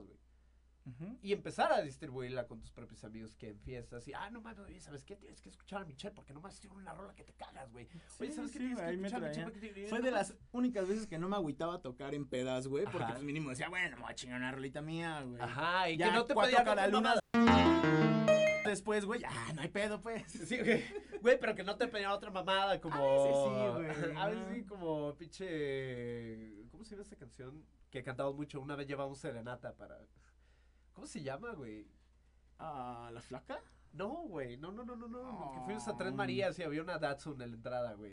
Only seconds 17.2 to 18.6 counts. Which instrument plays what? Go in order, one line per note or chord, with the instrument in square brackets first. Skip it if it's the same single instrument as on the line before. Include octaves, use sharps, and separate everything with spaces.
[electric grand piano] A#3
F2
E4
D#3
A3
D#5
C7